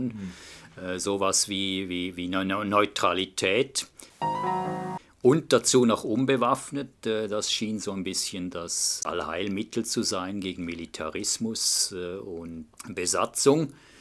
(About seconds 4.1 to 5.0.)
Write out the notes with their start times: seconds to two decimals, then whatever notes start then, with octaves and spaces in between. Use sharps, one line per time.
4.22 G#1 A#5
4.35 B5
4.43 F#3 A#5
4.65 G#1